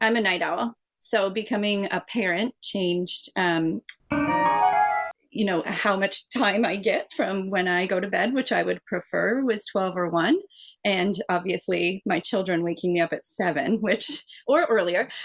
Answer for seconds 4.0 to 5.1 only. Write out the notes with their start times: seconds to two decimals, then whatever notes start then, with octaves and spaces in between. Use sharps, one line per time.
4.12 D4 D#4
4.27 F3 D5 A#5
4.45 G#4 C#6 D6
4.61 F#5
4.73 F5 G#5
4.90 E5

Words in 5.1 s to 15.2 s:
you know, how much time I get from when I go to bed, which I would prefer was 12 or 1. And obviously my children waking me up at 7, which, or earlier,